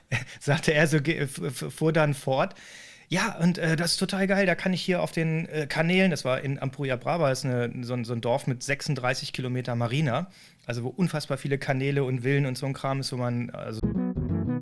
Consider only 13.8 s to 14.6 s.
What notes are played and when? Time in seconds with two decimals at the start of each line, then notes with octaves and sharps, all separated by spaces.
13.82 C2 A#2 E3 G#3
13.94 F#3 G3 B3
14.15 G1 D#2 B2
14.29 F#2 E3 A3
14.45 B2 D#3 A#3 B3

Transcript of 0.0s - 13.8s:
Sagte er so, fuhr dann fort. Ja, und äh, das ist total geil. Da kann ich hier auf den äh, Kanälen, das war in Ampuria Brava, ist eine, so, ein, so, ein Dorf mit 36 Kilometer Marina, also wo unfassbar viele Kanäle und Villen und so ein Kram ist, wo man, also